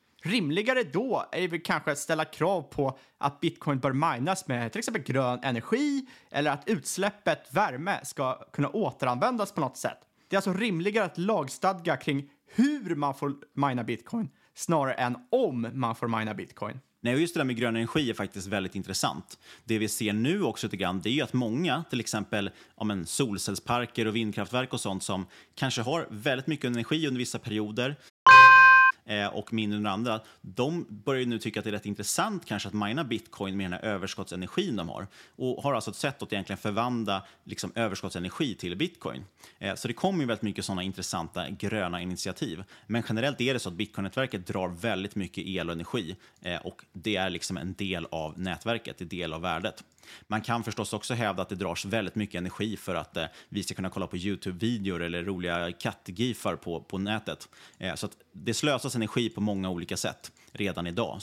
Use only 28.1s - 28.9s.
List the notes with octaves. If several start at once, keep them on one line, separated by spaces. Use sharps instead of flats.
C6 G6 D#7